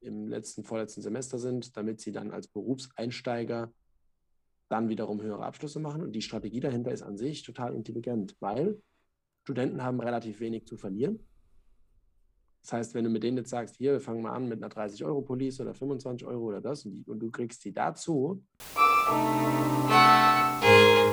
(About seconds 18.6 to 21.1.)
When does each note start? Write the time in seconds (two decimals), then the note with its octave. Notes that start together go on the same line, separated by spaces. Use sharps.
18.77 D6 E6
19.10 C3 A3 D4 D#4
19.88 A3 F#5 E6
20.61 G#2 G#4 A#4 C5